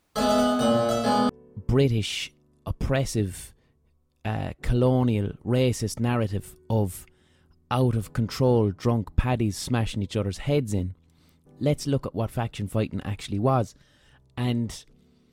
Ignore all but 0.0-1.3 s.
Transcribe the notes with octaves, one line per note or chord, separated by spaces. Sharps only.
G#3 B3 E5
E5
F#5
A#2 F#5
E5
G#3 B3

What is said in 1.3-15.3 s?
British oppressive uh, colonial racist narrative of out of control drunk paddies smashing each other's heads in, let's look at what faction fighting actually was. And